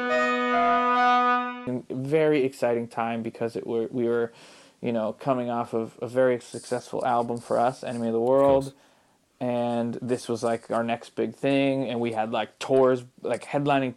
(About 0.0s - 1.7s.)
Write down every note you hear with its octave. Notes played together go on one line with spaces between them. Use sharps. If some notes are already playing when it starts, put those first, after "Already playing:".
Already playing: B3
D#5
F5
F#5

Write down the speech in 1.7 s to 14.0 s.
a very exciting time because it were we were, you know, coming off of a very successful album for us, Enemy of the World. And this was like our next big thing, and we had like tours, like headlining